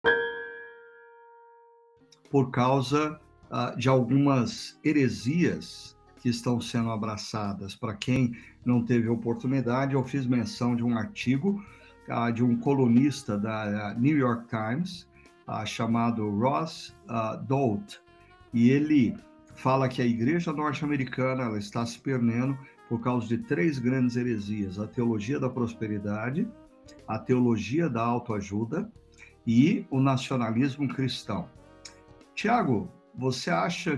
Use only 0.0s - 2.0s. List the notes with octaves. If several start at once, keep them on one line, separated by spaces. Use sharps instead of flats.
A#4 G6 G#6